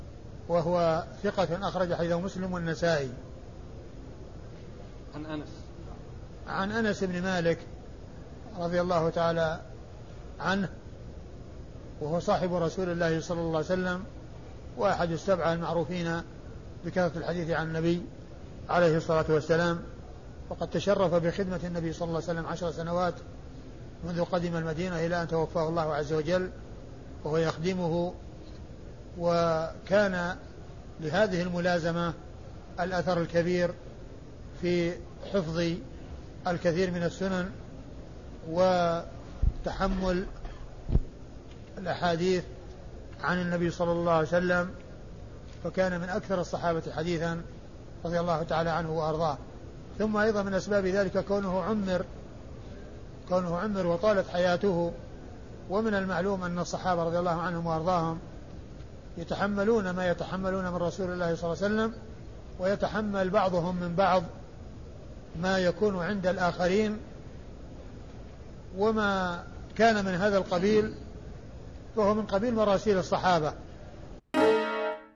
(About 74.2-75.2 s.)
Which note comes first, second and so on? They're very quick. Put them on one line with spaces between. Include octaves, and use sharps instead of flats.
D#4 C#4 A4 A3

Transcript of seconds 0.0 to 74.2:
وهو ثقة أخرج حديثه مسلم والنسائي. عن أنس. عن أنس بن مالك رضي الله تعالى عنه. وهو صاحب رسول الله صلى الله عليه وسلم. وأحد السبعة المعروفين بكثرة الحديث عن النبي. عليه الصلاة والسلام وقد تشرف بخدمة النبي صلى الله عليه وسلم عشر سنوات منذ قدم المدينة إلى أن توفاه الله عز وجل وهو يخدمه وكان لهذه الملازمة الأثر الكبير في حفظ الكثير من السنن وتحمل الأحاديث عن النبي صلى الله عليه وسلم فكان من أكثر الصحابة حديثا رضي الله تعالى عنه وأرضاه. ثم أيضا من أسباب ذلك كونه عمر كونه عمر وطالت حياته. ومن المعلوم أن الصحابة رضي الله عنهم وأرضاهم يتحملون ما يتحملون من رسول الله صلى الله عليه وسلم ويتحمل بعضهم من بعض ما يكون عند الآخرين. وما كان من هذا القبيل فهو من قبيل مراسيل الصحابة.